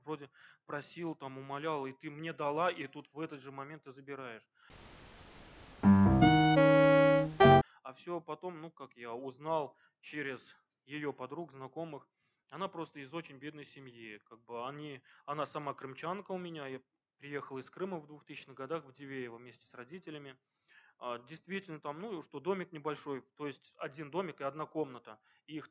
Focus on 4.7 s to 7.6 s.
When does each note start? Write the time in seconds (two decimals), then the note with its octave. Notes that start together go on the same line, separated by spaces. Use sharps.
5.83 G2
6.06 C2
6.22 D#3 F#5
6.56 C#4
7.40 F#1 G4 E5 G5